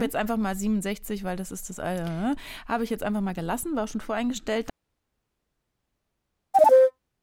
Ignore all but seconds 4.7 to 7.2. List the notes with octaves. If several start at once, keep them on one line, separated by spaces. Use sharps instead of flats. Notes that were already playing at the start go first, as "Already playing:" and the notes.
G5
D#5
A5
C5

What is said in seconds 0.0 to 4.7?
jetzt einfach mal 67, weil das ist das Alter. Ne? Habe ich jetzt einfach mal gelassen, war schon voreingestellt.